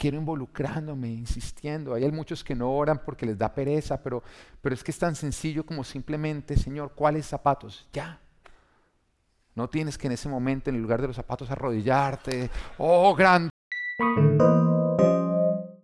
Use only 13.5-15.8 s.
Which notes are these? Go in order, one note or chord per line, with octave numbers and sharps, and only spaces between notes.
B6
A#3 B5 C#6 D#6
A2 D3 D#3 A3
E3 A#3 B3 B4 C5 D#5
F3 G3 C#4 C5 D#5